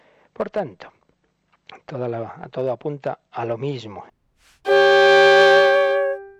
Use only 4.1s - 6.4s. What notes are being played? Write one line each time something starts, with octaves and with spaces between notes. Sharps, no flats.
G4 C#5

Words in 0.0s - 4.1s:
Por tanto, todo apunta a lo mismo.